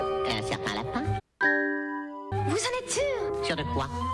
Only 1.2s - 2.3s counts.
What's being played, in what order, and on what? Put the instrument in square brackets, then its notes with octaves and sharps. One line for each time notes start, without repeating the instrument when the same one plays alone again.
[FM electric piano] D4 G4 B5 [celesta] G6 G#6 A#6